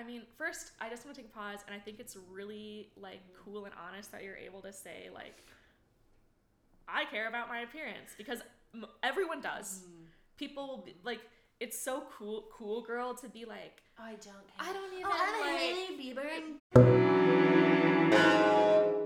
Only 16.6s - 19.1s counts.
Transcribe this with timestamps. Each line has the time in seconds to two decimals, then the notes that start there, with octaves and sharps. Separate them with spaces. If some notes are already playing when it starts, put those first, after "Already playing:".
16.76 B2 E3 F#3 C#4 D4
18.12 G#2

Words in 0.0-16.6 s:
mean, first, I just want to take a pause, and I think it's really like cool and honest that you're able to say like, I care about my appearance because m- everyone does. Mm-hmm. People will be like, it's so cool, cool girl to be like, I don't care. I don't oh, even Oh, I'm like. Hailey Bieber and,